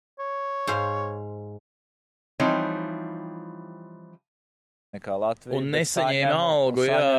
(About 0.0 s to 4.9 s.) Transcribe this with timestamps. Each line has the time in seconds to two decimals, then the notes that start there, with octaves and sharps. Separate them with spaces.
0.19 C#5
0.67 G#2 C5 F5
2.40 E3 F3 G3 C4 D#4 C#5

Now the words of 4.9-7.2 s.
nekā Latvija. Un nesaņēmu algu, jā.